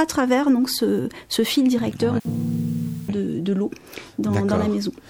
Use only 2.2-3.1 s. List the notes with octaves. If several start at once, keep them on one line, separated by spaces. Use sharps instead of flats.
A2 D3 E3 A#3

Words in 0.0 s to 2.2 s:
travers donc ce, ce fil directeur Ouais.